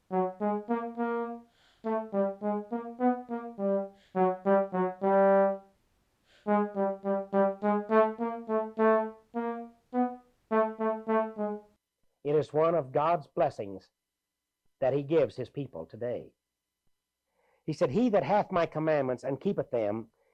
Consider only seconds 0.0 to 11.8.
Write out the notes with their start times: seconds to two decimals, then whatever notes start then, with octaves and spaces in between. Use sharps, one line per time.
0.11 F#3
0.41 G#3
0.69 A#3
0.98 A#3
1.85 A3
2.13 G3
2.42 G#3
2.71 A#3
3.00 B3
3.29 A#3
3.58 G3
4.16 F#3
4.45 G3
4.73 F#3
5.02 G3
6.47 G#3
6.75 G3
7.04 G3
7.33 G3
7.62 G#3
7.91 A3
8.20 A#3
8.48 A3
8.78 A3
9.35 A#3
9.94 B3
10.51 A3
10.80 A3
11.08 A3
11.37 G#3